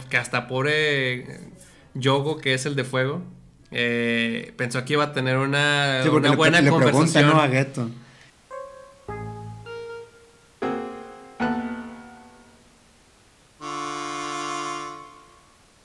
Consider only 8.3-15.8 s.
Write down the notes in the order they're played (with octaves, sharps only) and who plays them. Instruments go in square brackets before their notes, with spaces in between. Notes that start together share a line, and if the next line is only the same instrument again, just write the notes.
[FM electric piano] C5 C#5
[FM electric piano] A1 [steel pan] G#4
[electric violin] A#4 [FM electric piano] F6
[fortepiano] A#3 C4 F#4 G#4
D#2 B3 A4 A5 F#6
[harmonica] D3 F4 C#6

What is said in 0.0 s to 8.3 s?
Que hasta pobre eh, Yogo, que es el de fuego, eh, pensó que iba a tener una, Sí, una le, buena le pregunta, conversación. ¿no? A Geto.